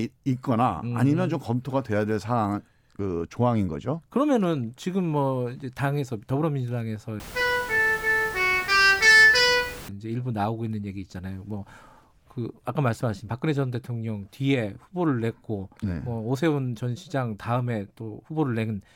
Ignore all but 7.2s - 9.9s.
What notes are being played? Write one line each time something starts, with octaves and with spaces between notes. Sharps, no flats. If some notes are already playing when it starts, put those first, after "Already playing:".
B4
A4
A4
F#4
G4
A4
B4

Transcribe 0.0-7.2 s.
있- 있거나 음. 아니면 좀 검토가 돼야 될 상황 그 조항인 거죠. 그러면은 지금 뭐 이제 당에서 더불어민주당에서